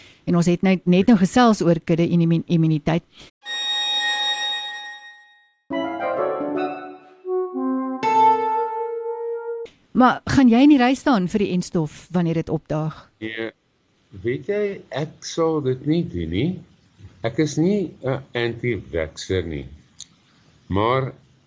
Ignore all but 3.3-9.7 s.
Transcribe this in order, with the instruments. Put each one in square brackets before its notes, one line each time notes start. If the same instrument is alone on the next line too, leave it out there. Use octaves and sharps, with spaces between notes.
[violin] G#5 A#6
[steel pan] C#4 E4 B5
F5
C5 D5 D#5 F5 G5
F#4 A4 C#5 D5 E5
D4
F#4 E5 F#5 D#6 E6
[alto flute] F#4
C4
[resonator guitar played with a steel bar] A4 [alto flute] A#4
[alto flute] A#4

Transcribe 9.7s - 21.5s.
Maar gaan jy in die ry staan vir die enstof wanneer dit opdaag? Nee. Weet jy, ek sou dit nie doen nie. Ek is nie 'n anti-vaxxer nie. Maar